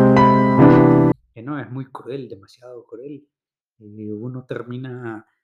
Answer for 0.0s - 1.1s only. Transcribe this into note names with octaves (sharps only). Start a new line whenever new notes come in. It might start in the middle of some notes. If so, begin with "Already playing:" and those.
Already playing: C3 G#3 C4
B5
C3 E3 B3 D4